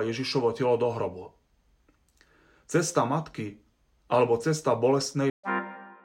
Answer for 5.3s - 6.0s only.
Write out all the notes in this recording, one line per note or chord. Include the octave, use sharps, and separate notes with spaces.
G3 C4 F4 A#4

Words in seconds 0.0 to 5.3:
Ježišovo telo do hrobu. Cesta matky alebo cesta bolestnej